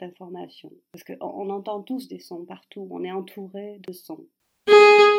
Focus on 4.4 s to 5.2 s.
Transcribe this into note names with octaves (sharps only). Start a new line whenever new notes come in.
G#4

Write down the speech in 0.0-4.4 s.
information? Parce qu'on entend tous des sons partout, on est entouré de sons.